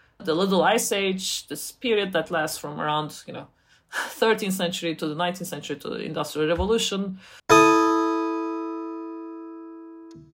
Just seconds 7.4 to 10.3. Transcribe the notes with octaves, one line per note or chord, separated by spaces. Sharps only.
E4 A4 D#6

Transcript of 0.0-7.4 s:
the Little Ice Age, this period that lasts from around, you know, 13th century to the 19th century to the Industrial Revolution.